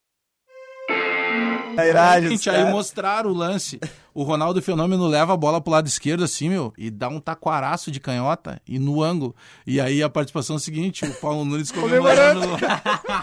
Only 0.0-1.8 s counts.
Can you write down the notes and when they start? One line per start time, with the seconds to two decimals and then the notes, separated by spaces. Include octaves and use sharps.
0.46 C5
0.90 C4 A4
1.27 A#3 B5